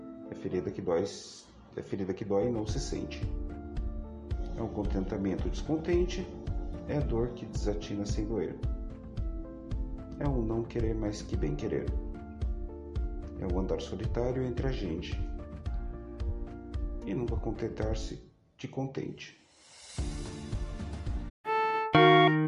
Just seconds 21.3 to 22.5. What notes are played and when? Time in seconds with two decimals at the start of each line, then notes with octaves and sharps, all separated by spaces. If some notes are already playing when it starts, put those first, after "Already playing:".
21.46 A4
21.95 D#3 F#4 A#4 F5 C#6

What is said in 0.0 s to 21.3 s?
É ferida que dói, é ferida que dói e não se sente. É um contentamento descontente, é a dor que desatina sem doer. É um não querer mais que bem querer. É o um andar solitário entre a gente e nunca contentar-se de contente.